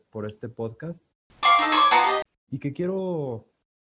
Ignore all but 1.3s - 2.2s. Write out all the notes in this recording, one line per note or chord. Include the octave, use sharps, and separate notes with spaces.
F5 C#6 D6
D#4 A4
C#5 C6 D6
B3 F4 A5 A#5
G4 D#5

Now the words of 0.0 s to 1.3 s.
por este podcast